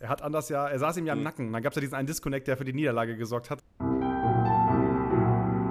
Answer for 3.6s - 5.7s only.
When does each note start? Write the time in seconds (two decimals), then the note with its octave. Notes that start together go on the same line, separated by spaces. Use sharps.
3.80 C2
4.02 G5
4.23 A#2 F#3 G5
4.45 A5
4.67 C2
5.10 A#2 F#3